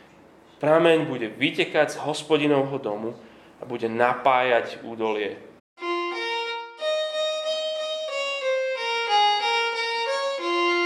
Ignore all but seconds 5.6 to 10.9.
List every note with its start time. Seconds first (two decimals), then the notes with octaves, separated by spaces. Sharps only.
5.80 F4
6.14 A#4
6.80 D#5
7.12 D#5
7.45 D#5
7.78 D#5
8.10 C#5
8.43 C5
8.77 A#4
9.09 G#4
9.42 A#4
9.74 A#4
10.08 C#5
10.40 F4